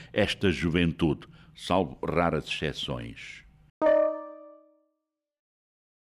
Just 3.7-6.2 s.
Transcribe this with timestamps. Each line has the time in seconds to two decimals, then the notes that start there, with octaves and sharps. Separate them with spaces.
3.82 D#4 D5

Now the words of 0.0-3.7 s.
esta juventude, salvo raras exceções.